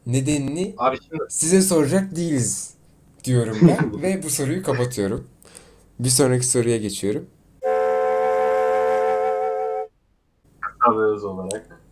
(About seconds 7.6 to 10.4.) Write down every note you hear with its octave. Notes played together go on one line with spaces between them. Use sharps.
A4 C5 F#5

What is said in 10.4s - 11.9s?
kalıyoruz olarak.